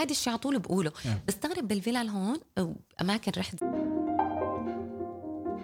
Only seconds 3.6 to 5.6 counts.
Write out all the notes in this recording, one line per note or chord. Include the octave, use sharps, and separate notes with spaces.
C3 G3 A#3 F4
D#4
D#4
F4
F5
G5
F5
D#5
C5
A#2 A#3
F4
G4
F4
D#4
G3 A#3 F4